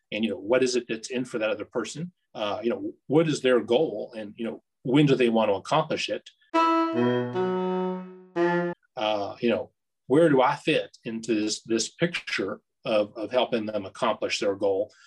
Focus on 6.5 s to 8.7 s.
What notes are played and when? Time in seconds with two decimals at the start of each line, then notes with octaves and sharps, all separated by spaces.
6.54 E4
6.95 B2
7.35 F#3
8.36 F3